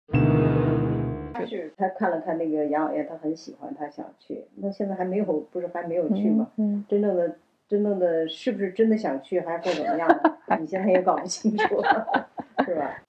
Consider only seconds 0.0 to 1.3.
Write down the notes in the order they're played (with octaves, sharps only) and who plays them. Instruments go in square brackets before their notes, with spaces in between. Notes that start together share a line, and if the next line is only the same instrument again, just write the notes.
[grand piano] D2 E7 [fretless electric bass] B2 [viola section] D#3 E3 G#3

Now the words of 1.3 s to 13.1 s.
他是他看了看那个养老院，他很喜欢，他想去。那现在还没有，不是还没有去吗？嗯。真正的，真正的是不是真的想去，还是或怎么样？你现在也搞不清楚，是吧？